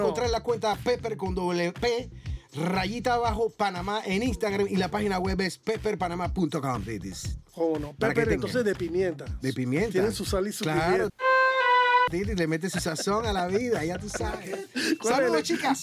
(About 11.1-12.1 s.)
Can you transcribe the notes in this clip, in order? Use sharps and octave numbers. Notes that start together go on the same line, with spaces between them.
C5
B4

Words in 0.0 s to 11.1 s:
no. encontrar la cuenta Pepper con doble P, rayita abajo, Panamá en Instagram y la página web es pepperpanamá.com, Titi. ¿Cómo no? Para Pepper entonces de pimienta. De pimienta. Tienen su sal y su Claro,